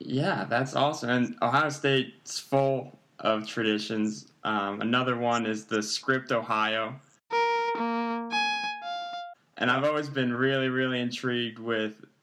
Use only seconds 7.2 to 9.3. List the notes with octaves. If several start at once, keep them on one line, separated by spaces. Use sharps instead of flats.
A#4
A#3
G#5
F5